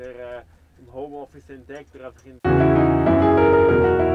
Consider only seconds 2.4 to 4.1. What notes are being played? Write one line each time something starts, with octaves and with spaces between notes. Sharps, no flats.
E2 C#3 E3 F#4
E4
D#4
F#2 E3 E4
G#4
A#4
A#4
E2 B2 F#3 A#4
F#4
E4